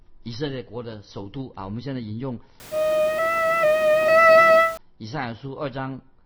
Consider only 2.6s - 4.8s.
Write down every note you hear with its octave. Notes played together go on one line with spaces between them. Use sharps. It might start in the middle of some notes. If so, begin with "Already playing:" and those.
D#5
E5
D#5
E5